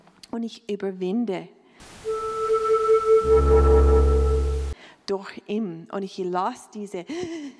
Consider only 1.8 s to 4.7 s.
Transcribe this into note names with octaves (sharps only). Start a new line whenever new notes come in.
A4
C#2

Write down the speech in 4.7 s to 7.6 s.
durch ihn und ich lasse diese